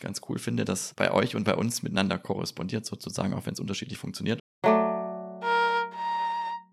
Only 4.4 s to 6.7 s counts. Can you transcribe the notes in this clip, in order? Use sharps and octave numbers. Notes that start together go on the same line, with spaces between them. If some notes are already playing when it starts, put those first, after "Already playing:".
F#3 A3 D5
A#4
A#5